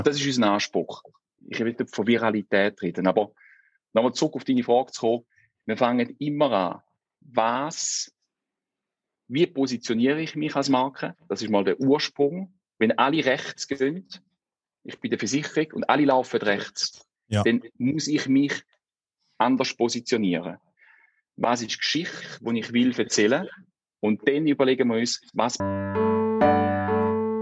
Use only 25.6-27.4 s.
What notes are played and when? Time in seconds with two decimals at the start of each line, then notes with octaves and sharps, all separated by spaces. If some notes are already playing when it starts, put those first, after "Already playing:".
Already playing: G2
25.95 A3
26.41 G2 D5 F#5
26.88 A3